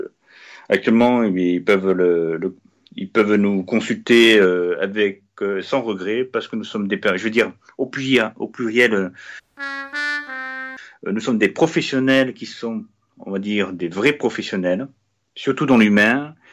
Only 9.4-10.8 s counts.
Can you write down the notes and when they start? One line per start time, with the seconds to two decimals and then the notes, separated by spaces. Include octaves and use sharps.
9.59 C#4
9.93 D4
10.28 C4